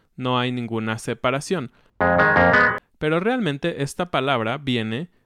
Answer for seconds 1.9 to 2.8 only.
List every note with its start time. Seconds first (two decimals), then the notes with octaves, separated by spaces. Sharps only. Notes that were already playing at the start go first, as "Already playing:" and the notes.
2.01 F2 G#3
2.18 D#3 G#3
2.36 F2 A#3
2.53 G#3 B3